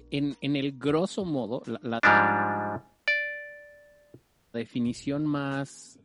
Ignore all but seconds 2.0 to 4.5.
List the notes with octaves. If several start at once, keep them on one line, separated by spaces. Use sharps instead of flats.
G#2 F3 G3 G#3 D4
D5